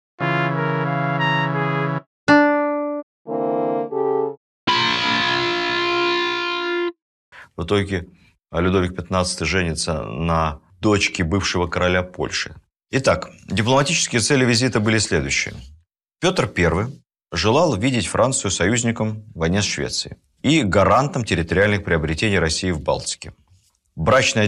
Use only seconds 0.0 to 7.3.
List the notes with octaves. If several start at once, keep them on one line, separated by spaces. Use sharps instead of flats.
C#3 E3 F4
A#4
F5
A#5
G#4
D4
D3 E3 A#3 C4
C#3 G4 A4
F4 B5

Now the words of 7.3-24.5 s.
В итоге Людовик XV женится на дочке бывшего короля Польши. Итак, дипломатические цели визита были следующие. Петр I желал видеть Францию союзником в войне с Швецией и гарантом территориальных приобретений России в Балтике. Брачная